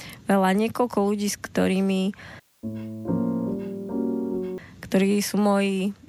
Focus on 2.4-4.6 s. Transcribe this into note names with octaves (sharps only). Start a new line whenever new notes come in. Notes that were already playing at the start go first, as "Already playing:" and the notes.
A2
F3 A#3 C#4 F4
G3
A#3 C#4 F#4
F#3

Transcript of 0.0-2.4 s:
veľa niekoľko ľudí, s ktorými,